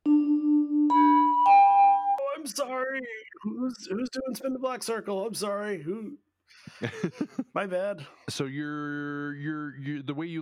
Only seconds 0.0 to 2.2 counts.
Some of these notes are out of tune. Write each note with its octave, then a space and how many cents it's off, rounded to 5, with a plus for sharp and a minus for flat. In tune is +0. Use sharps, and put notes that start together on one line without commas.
D4 +10
B5 -15
G5 +30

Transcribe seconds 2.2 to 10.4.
I'm sorry. Who's who's doing spin the black circle? I'm sorry. Who my bad. so you're you're you the way you